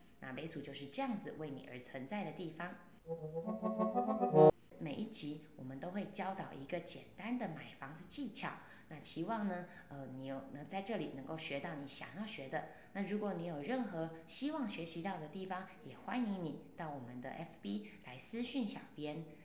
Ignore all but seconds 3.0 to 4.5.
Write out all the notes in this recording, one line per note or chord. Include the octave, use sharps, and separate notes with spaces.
E3
D#3
E3
F#3 A3
F#3 A3
F#3 A3
G3 B3
A3 C4
G3 B3
D#3 F#3